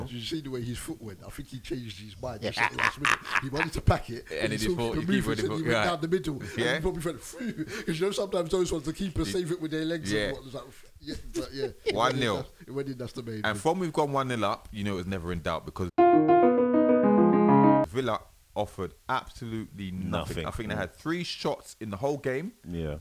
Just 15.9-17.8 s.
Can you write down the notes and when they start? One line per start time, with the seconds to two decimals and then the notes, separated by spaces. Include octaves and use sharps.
15.98 F4
16.13 D#3
16.28 F4
16.43 B3
16.58 B3
16.74 D#4
16.89 B3
17.03 G#3
17.18 F3
17.33 G#3
17.49 C#3
17.63 D#4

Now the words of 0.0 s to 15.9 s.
did you see the way his foot went? I think he changed his mind. just last minute. He wanted to pack it, And he he thought the he keep movement, running and he went right. down the middle. And Yeah. he probably went because you know sometimes those ones the keepers save it with their legs. Yeah. And what, like, yeah, but yeah, 1-0. went in, that's- It went in. That's the main. And from we've gone 1 0 up, you know it was never in doubt because